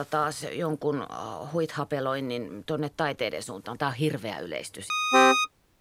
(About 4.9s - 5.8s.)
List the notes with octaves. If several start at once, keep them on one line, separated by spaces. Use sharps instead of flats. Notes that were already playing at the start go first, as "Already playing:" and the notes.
Already playing: D#6
C4 G4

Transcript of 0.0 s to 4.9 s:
taas jonkun huithapeloinnin tuonne taiteiden suuntaan. Tämä on hirveä yleistys